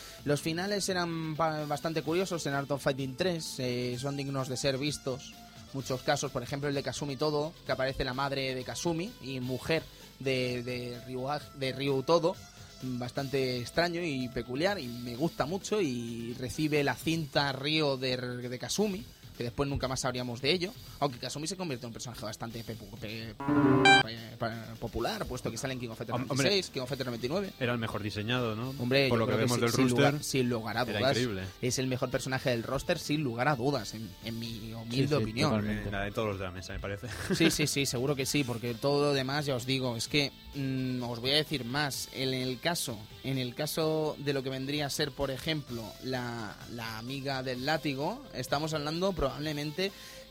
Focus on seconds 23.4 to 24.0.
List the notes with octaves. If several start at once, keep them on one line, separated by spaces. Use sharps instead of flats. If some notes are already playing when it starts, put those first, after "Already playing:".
Already playing: C#3
D3
C#3
C3
C#3
G5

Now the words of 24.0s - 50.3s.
popular puesto que sale en King of Fighters Hom- 96 King of Fighters 99 Era el mejor diseñado, ¿no? Hombre, Por lo que vemos del lugar, sin lugar a dudas es el mejor personaje del roster sin lugar a dudas en, mi humilde opinión La de todos los de la mesa, me parece. Sí, sí, sí, seguro que sí, porque todo lo demás, ya os digo, es que mm, os voy a decir más. En el caso, en el caso de lo que vendría a ser, por ejemplo, la, la amiga del látigo, estamos hablando probablemente